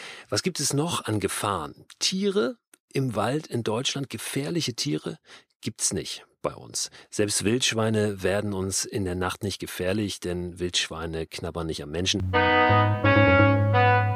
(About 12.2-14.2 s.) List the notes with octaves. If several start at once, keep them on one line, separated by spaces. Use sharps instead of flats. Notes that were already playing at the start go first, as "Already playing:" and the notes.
Already playing: F#2
B3 D#4
G#2
G#2 C#4
G#2
F#2
G#2
B3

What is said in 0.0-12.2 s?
Was gibt es noch an Gefahren? Tiere im Wald in Deutschland, gefährliche Tiere gibt's nicht bei uns. Selbst Wildschweine werden uns in der Nacht nicht gefährlich, denn Wildschweine knabbern nicht am Menschen,